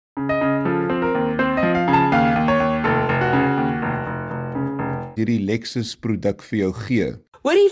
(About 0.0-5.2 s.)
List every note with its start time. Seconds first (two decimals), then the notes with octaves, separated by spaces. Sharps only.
0.17 C#3
0.29 D#5
0.41 C#3
0.65 F3 A4
0.90 C4
1.02 A#4
1.15 D#2
1.39 C4 C5
1.57 D#5
1.63 F3
1.75 F5
1.88 C#3
1.93 A5
2.12 D#2 F5
2.36 D#2
2.48 C#5
2.60 D#2
2.84 F1 A4
3.09 F1
3.21 F#4
3.33 C#3
3.57 D#2
3.82 F1
4.06 F1
4.30 F1
4.55 C#3
4.79 F1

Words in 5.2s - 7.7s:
hierdie Lexus produk vir jou gee. Hoorie,